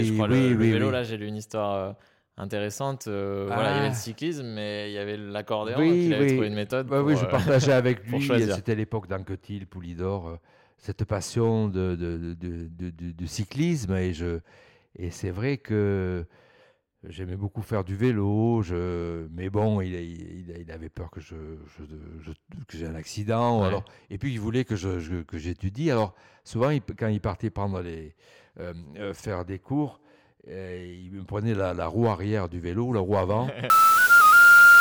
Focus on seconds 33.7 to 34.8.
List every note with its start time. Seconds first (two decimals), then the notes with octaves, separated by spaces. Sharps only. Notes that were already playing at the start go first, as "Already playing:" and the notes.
Already playing: E6
33.98 F#6
34.09 F6
34.21 D#6
34.33 F6